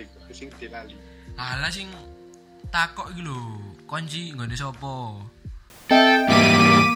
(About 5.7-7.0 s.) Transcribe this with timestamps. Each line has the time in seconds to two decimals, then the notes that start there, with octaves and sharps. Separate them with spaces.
5.91 C4 A4 D#5 E5 G5
6.29 E2 G#2 G3 A#3 D6 B6 D#7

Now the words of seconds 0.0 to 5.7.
iku sing dilali. Alah sing takok iki lho, kunci nggone sapa?